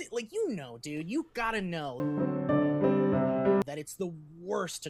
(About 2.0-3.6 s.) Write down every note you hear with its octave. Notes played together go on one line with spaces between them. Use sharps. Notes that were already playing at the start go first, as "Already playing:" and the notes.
Already playing: D3 C5
F#3 C4
D3 D5
G3 C4
C3
G3